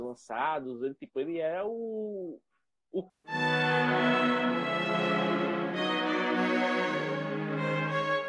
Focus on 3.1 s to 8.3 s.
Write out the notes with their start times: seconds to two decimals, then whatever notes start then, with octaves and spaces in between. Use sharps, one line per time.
3.31 D#3 F#3 B3 A5
3.92 E5
4.53 D3 F3 G#3 C#4 E5
5.75 F#3 B3 D#4 D#5
6.06 D5
6.36 C#5
6.98 D#3 G#3 C#4
7.58 C5
7.89 C#5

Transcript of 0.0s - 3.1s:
lançados, ele tipo, ele era o, o